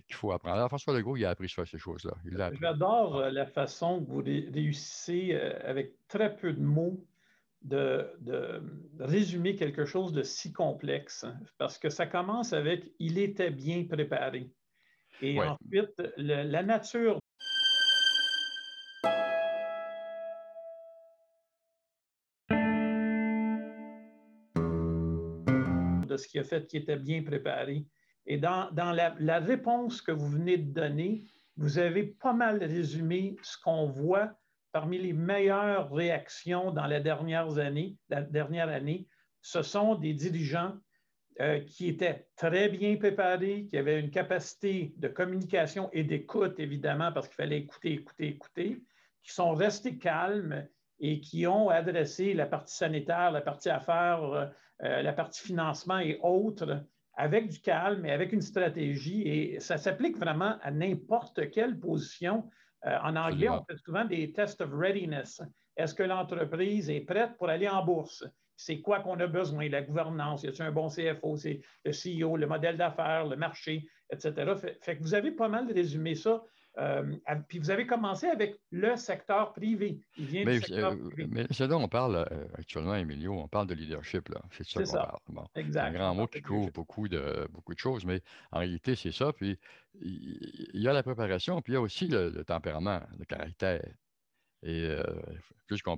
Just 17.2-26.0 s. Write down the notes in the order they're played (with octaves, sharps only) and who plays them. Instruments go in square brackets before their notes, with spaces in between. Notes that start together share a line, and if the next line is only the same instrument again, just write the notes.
[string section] G6
[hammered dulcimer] E5 G#5
[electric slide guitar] A3 D4
[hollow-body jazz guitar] E2
C3
F2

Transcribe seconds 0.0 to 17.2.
qu'il faut apprendre. Alors, François Legault, il a appris ça, ces choses-là. J'adore euh, la façon que vous réussissez euh, avec très peu de mots de, de, résumer quelque chose de si complexe, parce que ça commence avec il était bien préparé. Et ensuite, la nature